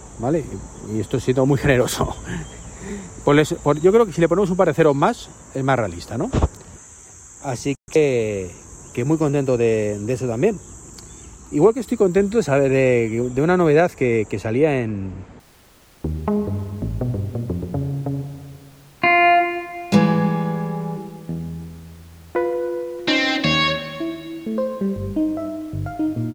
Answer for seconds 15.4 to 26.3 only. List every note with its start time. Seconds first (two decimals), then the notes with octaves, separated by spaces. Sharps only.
16.04 D#2
16.28 G#3
16.47 G2
16.82 A1
17.01 B2
17.14 G2
17.35 A#2
17.50 F2
17.62 F2
17.74 C#3
18.06 C#3
19.04 F4
19.92 E3 G3 G#3
21.29 E2
22.35 F4 B4
23.08 C4 C#4 D#4
23.44 D#2 C#5
24.00 E4
24.46 A3
24.58 C5
24.81 G3
24.96 G1
25.16 D#4
25.37 E5
25.73 G1
25.86 F5
25.99 D#4
26.16 A#2